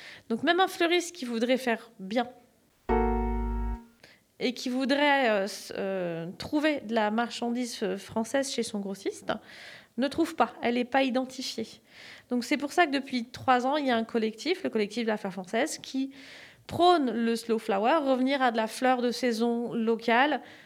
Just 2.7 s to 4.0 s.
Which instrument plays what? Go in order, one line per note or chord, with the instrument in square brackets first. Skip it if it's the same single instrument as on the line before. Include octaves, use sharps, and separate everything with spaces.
[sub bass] G#1 [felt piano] A#3 F#4 A4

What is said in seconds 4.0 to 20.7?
et qui voudrait euh, euh, trouver de la marchandise française chez son grossiste ne trouve pas, elle n'est pas identifiée. Donc c'est pour ça que depuis trois ans, il y a un collectif, le collectif de la fleur française, qui prône le slow flower, revenir à de la fleur de saison locale,